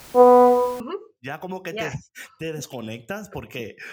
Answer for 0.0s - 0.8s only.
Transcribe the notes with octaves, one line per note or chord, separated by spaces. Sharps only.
B3